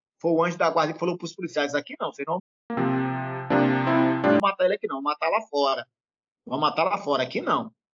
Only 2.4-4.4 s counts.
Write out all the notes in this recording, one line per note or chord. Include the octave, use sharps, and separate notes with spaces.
A#3
C3 F3 C4
C3 F3 A#3 D4
C4 E4
A2 G3 D4 F4